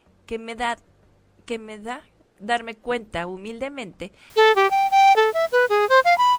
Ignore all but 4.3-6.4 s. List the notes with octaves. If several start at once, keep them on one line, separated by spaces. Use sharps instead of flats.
A4
G4
G5
G5
A4
E5
B4
G#4
C5
F5
B5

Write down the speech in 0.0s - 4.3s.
que me da que me da darme cuenta humildemente